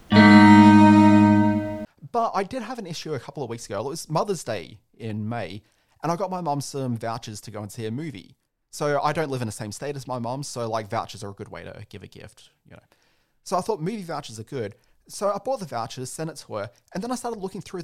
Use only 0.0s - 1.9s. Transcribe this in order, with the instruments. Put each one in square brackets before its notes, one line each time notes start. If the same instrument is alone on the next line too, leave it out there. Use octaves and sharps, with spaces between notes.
[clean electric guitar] G#2 A3 [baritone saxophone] D#4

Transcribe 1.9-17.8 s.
But I did have an issue a couple of weeks ago. It was Mother's Day in May, and I got my mum some vouchers to go and see a movie. So I don't live in the same state as my mom, so like vouchers are a good way to give a gift, you know. So I thought movie vouchers are good. So I bought the vouchers, sent it to her, and then I started looking through